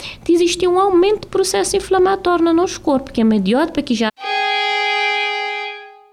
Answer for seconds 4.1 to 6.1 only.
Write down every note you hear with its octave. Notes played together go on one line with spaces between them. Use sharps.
G#4 G5